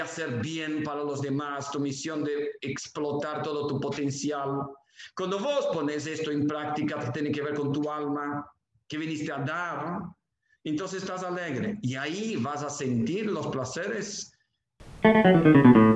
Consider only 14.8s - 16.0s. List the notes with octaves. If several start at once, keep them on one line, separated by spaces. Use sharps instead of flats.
A3
A3
F#3
E3
D#3
C#3
B2
A2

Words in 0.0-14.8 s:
hacer bien para los demás, tu misión de explotar todo tu potencial. Cuando vos pones esto en práctica, que tiene que ver con tu alma, que viniste a dar, entonces estás alegre y ahí vas a sentir los placeres